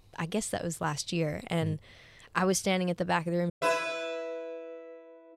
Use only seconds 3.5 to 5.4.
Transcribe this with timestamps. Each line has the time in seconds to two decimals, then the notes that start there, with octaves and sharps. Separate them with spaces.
3.62 E4 B4 E5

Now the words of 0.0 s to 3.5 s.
I guess that was last year. And I was standing at the back of the room.